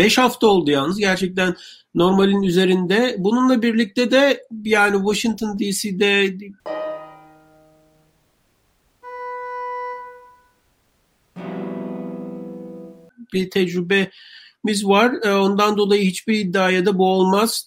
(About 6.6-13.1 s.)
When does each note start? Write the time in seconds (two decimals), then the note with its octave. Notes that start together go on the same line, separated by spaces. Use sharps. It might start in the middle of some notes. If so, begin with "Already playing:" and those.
6.66 D#3 D#5 B5
9.03 B4
11.36 F3 G3 B3 C4 E4 F#4